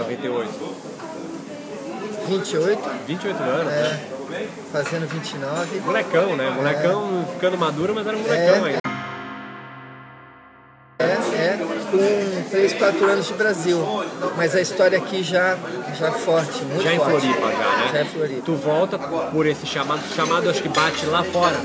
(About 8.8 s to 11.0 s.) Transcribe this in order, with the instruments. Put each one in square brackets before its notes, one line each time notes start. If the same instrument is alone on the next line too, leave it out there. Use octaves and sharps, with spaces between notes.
[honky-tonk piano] C#2 G#2 C3 D#6 C7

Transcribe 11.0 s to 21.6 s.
é, é, com 3, 4 anos de Brasil. Mas a história aqui já, já forte, muito Já em forte. Floripa, já, né? Já em Floripa. Tu volta por esse chamado, chamado acho que bate lá fora.